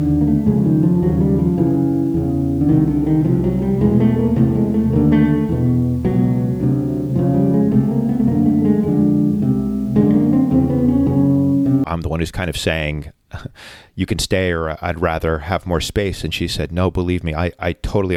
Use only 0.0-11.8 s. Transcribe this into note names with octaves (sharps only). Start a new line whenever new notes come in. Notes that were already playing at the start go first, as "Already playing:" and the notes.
Already playing: D#2 D3
A#3
A3
F2 C#3 G#3
D#3
F3
D#2 C#3 F#3
G3
F3
F#2 C#3 E3
E2 C#3
D3
C2 C3 D#3
D3
D#3
C2 C3 F3
F#3
G3
E2 B2 G#3
A3
A#3
E2 C3 A3
G#3
A3
D#2 D3 A#3
A3
E2 B2
C#2 B2 F#3
D2 C3
F2 C#3 F3
G3
G#3
C#2 C3 A3
A#3
B3
A3
F#2 D3 A#3
A3
G#3
F2 D3 G#3
C2 C3
F#2 D3 G#3
A#3
C4
E2 C#3 C4
B3
C#4
F#2 C#3 C#4
C3